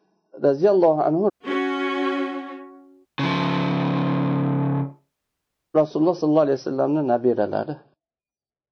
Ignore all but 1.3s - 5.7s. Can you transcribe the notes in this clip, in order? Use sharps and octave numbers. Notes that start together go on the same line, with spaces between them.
C#4 F#4
C#3 F3